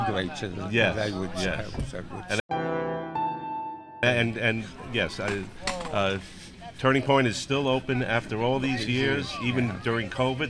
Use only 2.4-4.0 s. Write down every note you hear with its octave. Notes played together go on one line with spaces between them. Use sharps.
D2 C3 E3 G5
A5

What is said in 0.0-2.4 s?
greats. Yes, I would, yes. I would, I would And